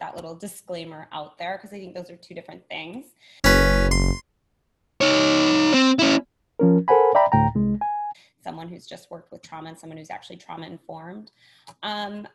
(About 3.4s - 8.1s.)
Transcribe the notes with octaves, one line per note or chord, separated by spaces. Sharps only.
F#1 C#4 B4
C6
D#4 C#5
C4
C#4 E4
F3 C#4 A#4
A4 A#4 C5 F#5 G#5 B5
D5 E5 G5 A#5 B5
D2 A2 G5 A#5
C2 G#3
G#5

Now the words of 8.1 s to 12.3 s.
someone who's just worked with trauma and someone who's actually trauma informed. Um,